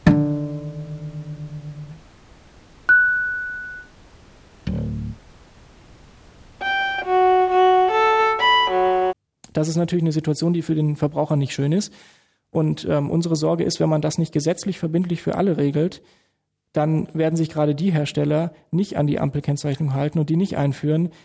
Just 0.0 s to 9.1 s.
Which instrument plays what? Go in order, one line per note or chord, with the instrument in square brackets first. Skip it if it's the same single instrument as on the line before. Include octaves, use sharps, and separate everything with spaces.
[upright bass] D3 D#3
[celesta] F#6
[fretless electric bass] D1
[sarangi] G5
F#4
F#4
A4
B5
F#3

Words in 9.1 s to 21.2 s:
Das ist natürlich eine Situation, die für den Verbraucher nicht schön ist. Und ähm, unsere Sorge ist, wenn man das nicht gesetzlich verbindlich für alle regelt, dann werden sich gerade die Hersteller nicht an die Ampelkennzeichnung halten und die nicht einführen,